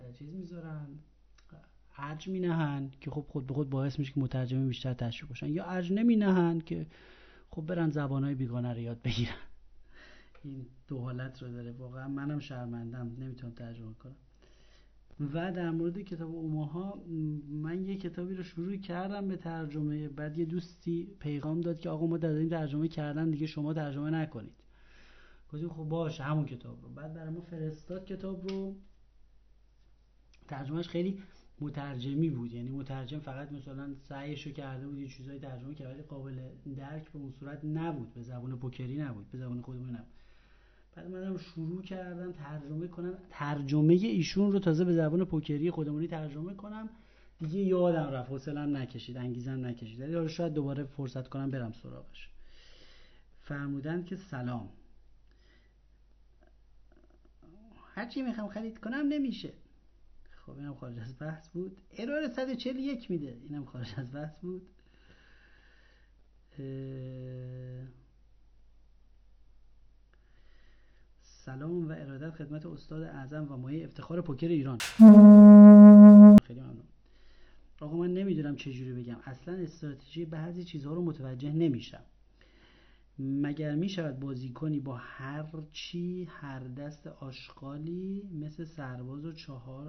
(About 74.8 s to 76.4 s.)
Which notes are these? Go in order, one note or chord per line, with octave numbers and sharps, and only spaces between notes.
A3
G#3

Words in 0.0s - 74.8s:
چیز می‌ذارن ارج می نهن که خب خود به خود باعث میشه که مترجمه بیشتر تشویق باشن یا ارج نمی نهن که خب برن زبانهای بیگانه رو یاد بگیرن. این دو حالت رو داره. واقعا منم شرمندم. نمی‌تونم ترجمه کنم. و در مورد کتاب اوماها من یه کتابی رو شروع کردم به ترجمه بعد یه دوستی پیغام داد که آقا ما داریم ترجمه کردن دیگه شما ترجمه نکنید. گفتیم خب باشه همون کتاب رو. بعد برای ما فرستاد کتاب رو. ترجمهش خیلی مترجمی بود. یعنی مترجم فقط مثلا سعیشو کرده بود یه چیزای ترجمه کرده قابل درک به اون صورت نبود. به زبان پوکری نبود به زبان خودمون نبود. بعد منم شروع کردم ترجمه کنم. ترجمه ایشون رو تازه به زبان پوکری خودمونی ترجمه کنم. دیگه یادم رفت حوصله‌ام نکشید انگیزم نکشید. ولی شاید دوباره فرصت کنم برم سراغش. فرمودن که سلام. هرچی می‌خوام خرید کنم نمیشه. خب اینم خارج از بحث بود. ارور 141 میده. اینم خارج از بحث بود. سلام و ارادت خدمت استاد اعظم و مایه افتخار پوکر ایران.